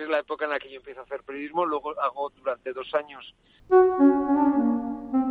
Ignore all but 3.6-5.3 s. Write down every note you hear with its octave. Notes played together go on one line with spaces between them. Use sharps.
F#4
C#4
C#4
D4
C#4
A#3
C4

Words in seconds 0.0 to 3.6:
Es la época en la que yo empiezo a hacer periodismo. Luego hago durante dos años